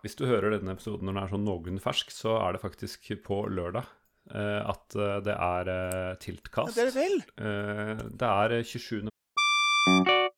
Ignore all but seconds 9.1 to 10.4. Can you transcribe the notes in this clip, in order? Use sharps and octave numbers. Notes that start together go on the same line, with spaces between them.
D6
F#2
F#4 D5